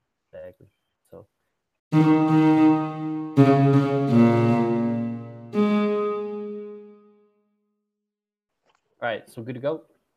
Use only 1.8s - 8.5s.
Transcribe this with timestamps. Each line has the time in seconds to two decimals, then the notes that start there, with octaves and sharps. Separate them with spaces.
1.93 D#3
2.29 D#3
3.37 C#3
3.73 C#3
4.10 A#2
5.54 G#3